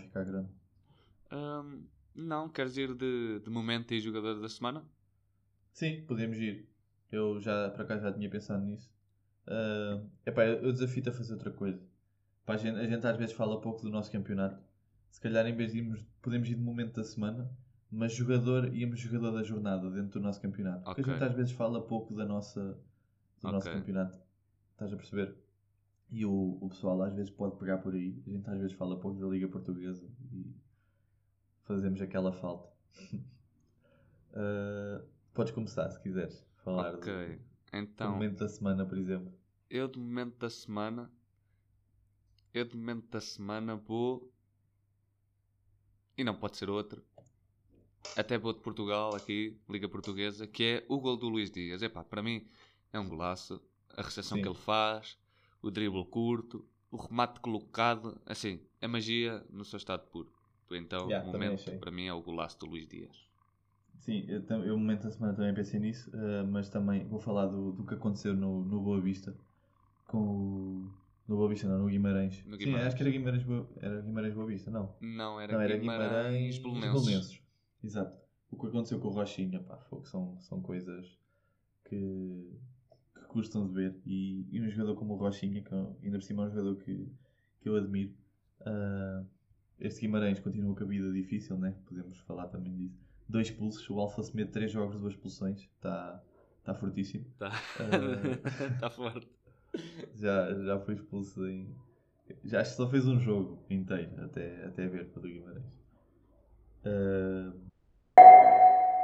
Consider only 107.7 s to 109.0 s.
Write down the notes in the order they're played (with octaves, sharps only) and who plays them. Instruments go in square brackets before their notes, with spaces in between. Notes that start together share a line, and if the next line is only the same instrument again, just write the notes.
[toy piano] F#5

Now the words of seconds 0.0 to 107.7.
ficar grande. Hum, não, queres ir de, de momento e jogador da semana? Sim, podemos ir. Eu já, por acaso, já tinha pensado nisso. Uh, epá, eu desafio-te a fazer outra coisa. A, gente, a gente às vezes fala pouco do nosso campeonato. Se calhar, em vez de irmos, podemos ir de momento da semana, mas jogador, íamos jogador da jornada dentro do nosso campeonato. Porque Ok. a gente às vezes fala pouco da nossa, do nosso Ok. campeonato. Estás a perceber? E o, o pessoal às vezes pode pegar por aí. A gente às vezes fala pouco da Liga Portuguesa e fazemos aquela falta. Uh, podes começar se quiseres. Falar do- ok. do, Então, momento da semana, por exemplo. eu de momento da semana. Eu de momento da semana vou. E não pode ser outro. Até vou de Portugal aqui, Liga Portuguesa, que é o gol do Luís Dias. Epá, para mim é um golaço. A recepção Sim. que ele faz, o drible curto, o remate colocado. Assim, a magia no seu estado puro. Então, Yeah, o momento para mim é o golaço do Luís Dias. Sim, eu, no momento da semana também pensei nisso, uh, mas também vou falar do, do que aconteceu no, no Boa Vista. Com o. No Boa Vista, não, no Guimarães. No Sim, Guimarães. acho que era Guimarães Boa, era Guimarães Boa Vista, não. Não, era, não, era Guimarães, Belenenses. Exato. O que aconteceu com o Rochinha, pá, fogo, são, são coisas que, que custam de ver. E, e um jogador como o Rochinha, que é- ainda por cima é um jogador que, que eu admiro. ah, este Guimarães continua com a vida difícil, né? Podemos falar também disso. Dois expulsos, o Alfa Semedo, três jogos, duas expulsões. Está tá fortíssimo. Tá. Ah. tá forte. Já, já foi expulso em. Já acho que só fez um jogo inteiro até, até ver para o Guimarães. Ah,